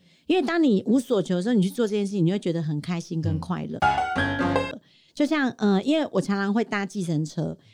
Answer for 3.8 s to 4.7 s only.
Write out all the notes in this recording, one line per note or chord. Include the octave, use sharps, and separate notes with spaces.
C#2 F#5 G#5 F6
F#5
G1 C#4 G6 G#6
G1 F3 C#4
C5